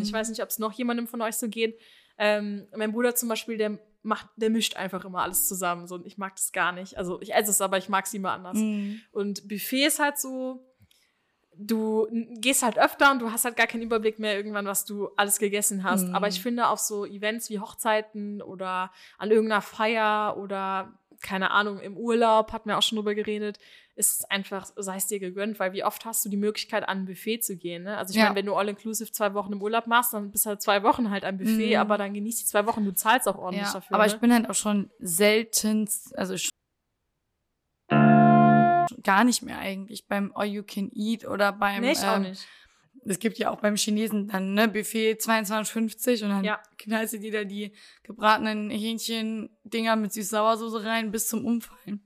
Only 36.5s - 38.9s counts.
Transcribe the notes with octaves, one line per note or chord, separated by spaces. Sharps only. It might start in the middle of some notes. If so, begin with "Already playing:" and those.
D2 F4